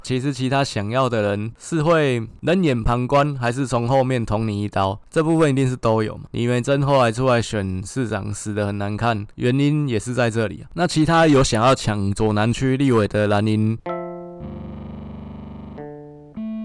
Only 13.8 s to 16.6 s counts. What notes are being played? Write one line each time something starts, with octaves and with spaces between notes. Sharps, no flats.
F3 E5
D2 G2
D3
A3